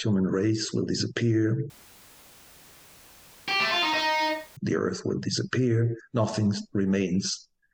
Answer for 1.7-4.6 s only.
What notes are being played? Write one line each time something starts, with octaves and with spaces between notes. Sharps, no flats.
G4
A3
F4
D#4
D#4